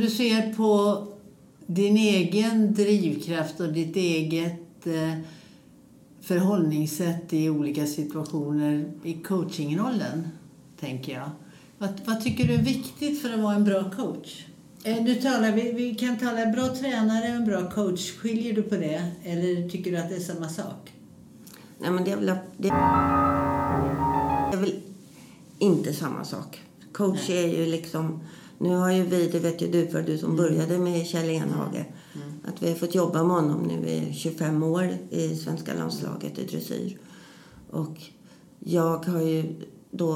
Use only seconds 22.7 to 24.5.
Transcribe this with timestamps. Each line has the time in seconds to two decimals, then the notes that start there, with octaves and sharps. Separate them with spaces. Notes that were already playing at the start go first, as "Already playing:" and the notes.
Already playing: F#1 E2 C#3 A5
22.79 A#5
22.94 E6
23.09 D#6
23.24 E6
23.69 E1 D#2 C#3
23.99 A#5
24.14 A5
24.29 G#5